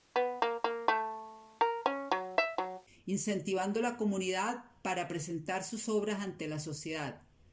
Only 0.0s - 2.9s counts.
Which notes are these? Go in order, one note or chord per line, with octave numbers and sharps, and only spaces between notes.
B3
A#3
A#3
A3
A#4
C#4
F#3
E5
F#3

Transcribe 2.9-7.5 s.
incentivando la comunidad para presentar sus obras ante la sociedad,